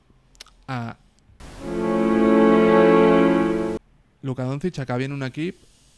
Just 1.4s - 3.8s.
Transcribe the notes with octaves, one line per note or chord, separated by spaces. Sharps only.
F3 A3 C#4 E4